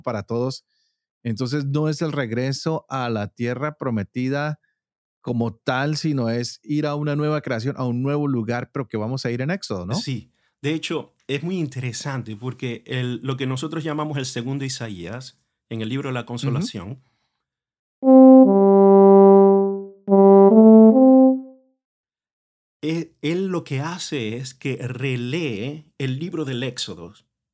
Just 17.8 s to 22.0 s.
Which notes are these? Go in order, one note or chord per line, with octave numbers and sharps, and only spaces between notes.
C4
G3
G3
A3
C4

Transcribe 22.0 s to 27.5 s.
él, lo que hace es que relee el libro del Éxodo,